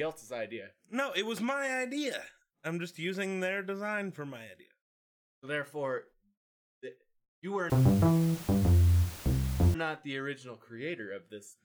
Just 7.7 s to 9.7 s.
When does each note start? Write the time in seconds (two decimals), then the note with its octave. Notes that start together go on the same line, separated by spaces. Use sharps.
7.72 C3
7.86 G2
8.02 E3
8.49 G2
8.65 F2
9.26 C2
9.60 F2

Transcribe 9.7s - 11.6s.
not the original creator of this